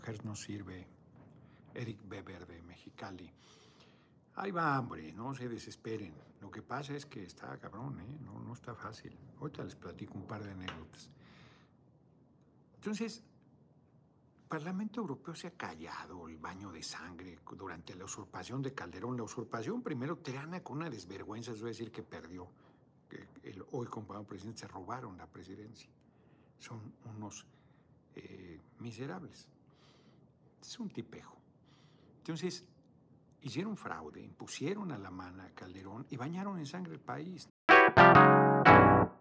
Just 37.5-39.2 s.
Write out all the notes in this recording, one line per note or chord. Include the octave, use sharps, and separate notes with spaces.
E4 F#4 G4 B4 C#5
C3 F3 G3 G4
C#3 F#3 G#3 D#4
B1 G2 E3 C#4 E4 F#4